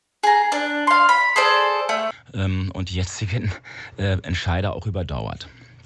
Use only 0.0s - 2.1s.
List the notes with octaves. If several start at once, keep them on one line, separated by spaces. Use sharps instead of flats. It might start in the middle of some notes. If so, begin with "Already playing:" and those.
G#4 A#5
D4
F5 C6
B5
G#4 A4 C5 D5
A3